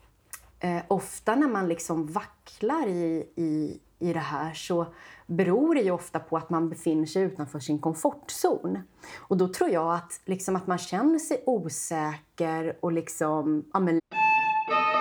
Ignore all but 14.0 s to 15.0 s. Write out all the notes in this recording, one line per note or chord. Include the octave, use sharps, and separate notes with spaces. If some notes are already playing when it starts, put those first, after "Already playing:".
A5
A4 D#5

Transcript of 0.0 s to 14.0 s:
eh, ofta när man liksom vacklar i, i, i det här så beror det ju ofta på att man befinner sig utanför sin komfortzon. Och då tror jag att, liksom att man känner sig osäker och liksom, ja, men